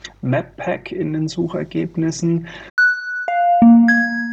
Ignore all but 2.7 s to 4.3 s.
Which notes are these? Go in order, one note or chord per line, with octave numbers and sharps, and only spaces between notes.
F#6
F5
A#3
G#6